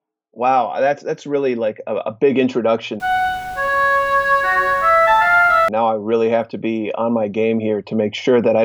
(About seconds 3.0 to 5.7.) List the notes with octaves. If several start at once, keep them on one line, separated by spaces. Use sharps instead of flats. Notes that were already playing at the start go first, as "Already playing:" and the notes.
F#5
C#5
F#4
C#5
E5
A5
F5
E5